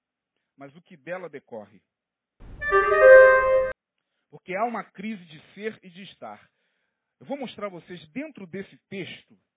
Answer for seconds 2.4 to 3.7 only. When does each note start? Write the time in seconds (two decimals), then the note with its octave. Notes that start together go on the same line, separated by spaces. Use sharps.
2.61 D5
2.71 G4
2.81 G#4
2.91 D#5
3.02 C5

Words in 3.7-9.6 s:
Porque há uma crise de ser e de estar. Eu vou mostrar a vocês dentro desse texto,